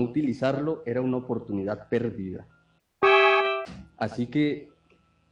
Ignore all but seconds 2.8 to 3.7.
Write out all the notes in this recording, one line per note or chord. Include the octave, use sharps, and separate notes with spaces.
G4 E5 G5 G#5 C#6 D#6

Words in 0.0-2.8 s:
utilizarlo era una oportunidad perdida.